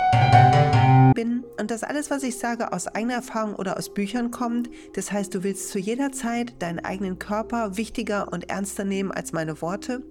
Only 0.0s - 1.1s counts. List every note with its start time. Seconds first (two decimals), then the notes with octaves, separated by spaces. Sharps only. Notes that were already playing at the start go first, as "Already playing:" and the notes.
Already playing: F#5
0.13 C3
0.22 G5
0.32 C3 F#5
0.53 D3
0.73 C3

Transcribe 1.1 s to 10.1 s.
bin und dass alles, was ich sage, aus eigener Erfahrung oder aus Büchern kommt. Das heißt, du willst zu jeder Zeit deinen eigenen Körper wichtiger und ernster nehmen als meine Worte